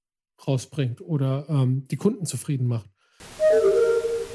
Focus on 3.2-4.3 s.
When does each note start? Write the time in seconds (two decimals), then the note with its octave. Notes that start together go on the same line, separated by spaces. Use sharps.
3.40 D#5
3.51 A4
3.63 G4
3.74 A#4